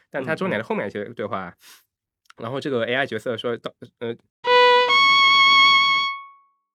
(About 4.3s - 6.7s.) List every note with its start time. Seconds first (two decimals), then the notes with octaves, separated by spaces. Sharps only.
4.47 B4
4.92 C#6